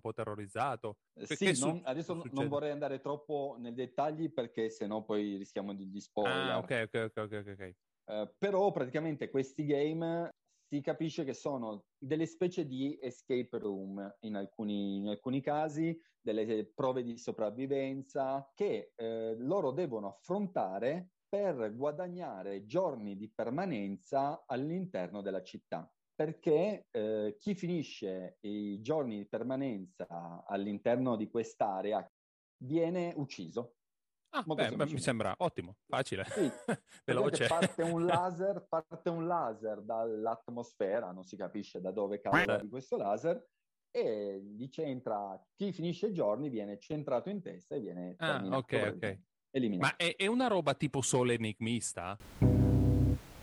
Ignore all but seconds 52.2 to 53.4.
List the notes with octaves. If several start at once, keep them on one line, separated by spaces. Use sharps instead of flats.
C2 G2 B2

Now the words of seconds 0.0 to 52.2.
po' terrorizzato. Eh, Che- Sì, non- adesso non- succede? non vorrei andare troppo nei dettagli perché sennò poi rischiamo di, spoiler. Ah, ok, ok, ok, ok, ok. Eh, però praticamente questi game si capisce che sono delle specie di escape room in alcuni, in alcuni casi, delle prove di sopravvivenza che eh, loro devono affrontare per guadagnare giorni di permanenza all'interno della città. Perché eh, chi finisce i giorni di permanenza all'interno di quest'area viene ucciso. Ah, beh, beh, mi sembra ottimo, facile, Sì, veloce. Parte un, laser, parte un laser dall'atmosfera, non si capisce da dove cavolo di questo laser, e gli centra, chi finisce i giorni viene centrato in testa e viene Ah, ok, ok. eliminato. Ma è, è una roba tipo solo enigmista?